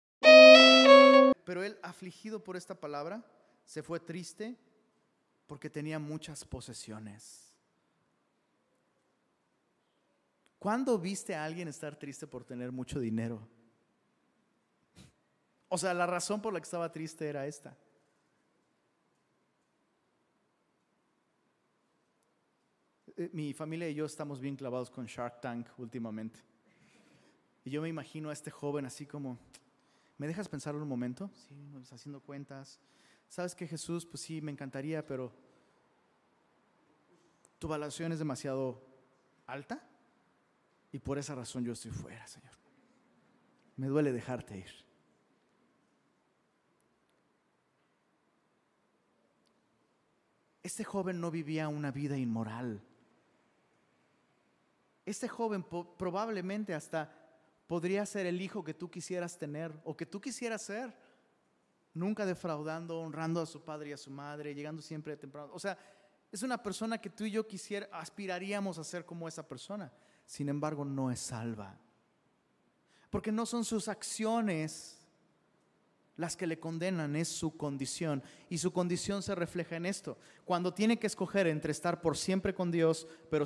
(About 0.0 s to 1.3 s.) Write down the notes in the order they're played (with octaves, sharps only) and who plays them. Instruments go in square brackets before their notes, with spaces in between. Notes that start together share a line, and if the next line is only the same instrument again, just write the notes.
[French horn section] C4 [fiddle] D#5
[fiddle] E5
C#5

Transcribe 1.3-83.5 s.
pero él afligido por esta palabra, se fue triste porque tenía muchas posesiones. ¿Cuándo viste a alguien estar triste por tener mucho dinero? O sea, la razón por la que estaba triste era esta. Eh, mi familia y yo estamos bien clavados con Shark Tank últimamente. Y yo me imagino a este joven así como, ¿me dejas pensar un momento? Sí, haciendo cuentas. ¿Sabes que Jesús? Pues sí, me encantaría, pero tu valoración es demasiado alta y por esa razón yo estoy fuera, Señor. Me duele dejarte ir. Este joven no vivía una vida inmoral este joven probablemente hasta podría ser el hijo que tú quisieras tener o que tú quisieras ser. Nunca defraudando, honrando a su padre y a su madre, llegando siempre temprano. O sea, es una persona que tú y yo aspiraríamos a ser como esa persona. Sin embargo, no es salva. Porque no son sus acciones las que le condenan es su condición. Y su condición se refleja en esto. Cuando tiene que escoger entre estar por siempre con Dios, pero